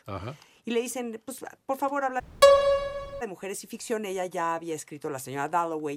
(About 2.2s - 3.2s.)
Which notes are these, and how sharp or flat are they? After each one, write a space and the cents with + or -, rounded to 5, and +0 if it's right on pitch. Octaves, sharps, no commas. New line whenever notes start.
C#5 +15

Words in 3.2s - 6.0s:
de mujeres y ficción. Ella ya había escrito La señora Dalloway,